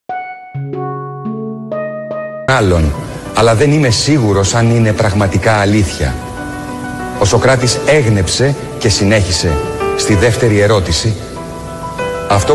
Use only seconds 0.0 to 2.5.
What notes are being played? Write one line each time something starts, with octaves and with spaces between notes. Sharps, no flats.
F#5
C#3
F#4
A3
D#5
D#5